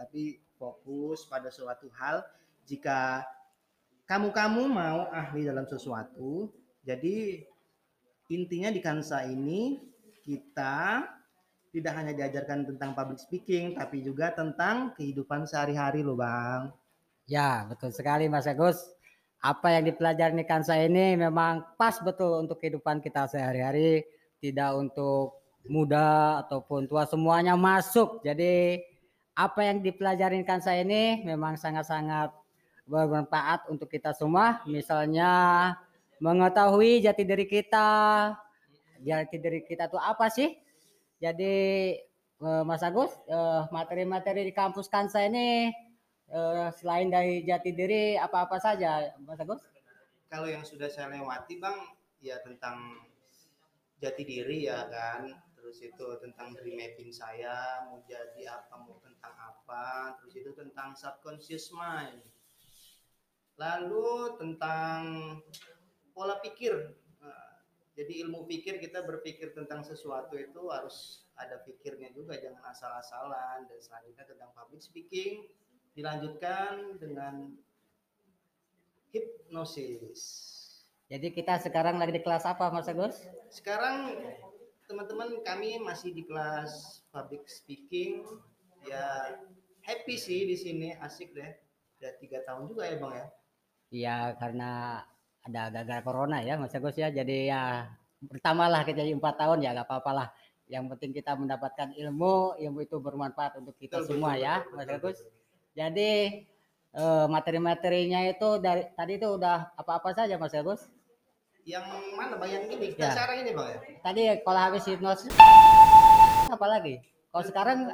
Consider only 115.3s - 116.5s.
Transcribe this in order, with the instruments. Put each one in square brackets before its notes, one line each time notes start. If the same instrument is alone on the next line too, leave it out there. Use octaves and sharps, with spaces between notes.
[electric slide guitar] A5